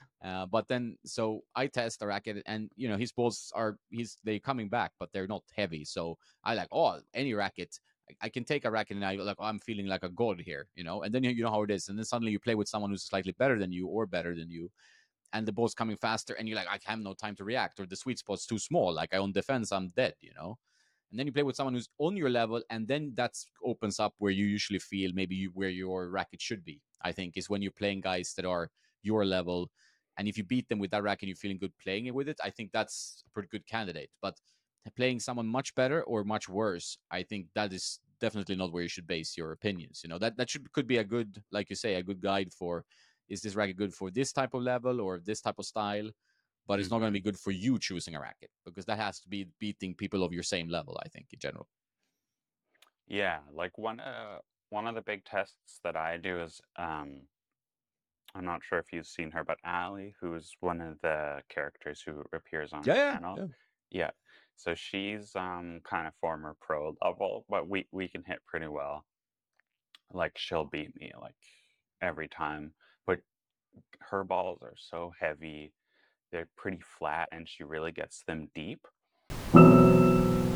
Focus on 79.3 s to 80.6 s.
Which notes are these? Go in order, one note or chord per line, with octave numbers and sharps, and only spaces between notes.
B2 E3 F#3 C4 E6 E7